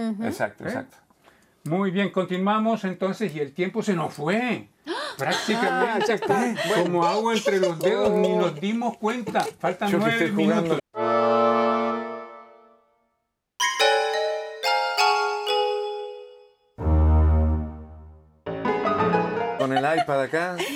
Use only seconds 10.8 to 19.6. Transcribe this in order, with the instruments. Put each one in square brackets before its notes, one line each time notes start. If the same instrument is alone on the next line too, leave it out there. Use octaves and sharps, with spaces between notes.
[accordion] A#2 [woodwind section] A4 D5 E5
[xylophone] B5 C6 G#6 A#6 C7 C#7
A4 C#5 D5 G5 G#5 F#6
D#5
C5 F5 G#5 A#5 F6
G#4 F#5 G#5 A5 C#6 F6
G#4 B4 G#5
[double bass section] D#2
[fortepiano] A1
B3 G#4
G2 E5 D#6
A#1 A2 G#3 A3 A5 D#6
B4 G#5
A#4 F5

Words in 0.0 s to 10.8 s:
Exacto, ¿Eh? exacto. Muy bien, continuamos entonces y el tiempo se nos fue. Ah, ya está. como agua entre los dedos, ni nos dimos cuenta. Faltan Yo que nueve estoy jugando minutos.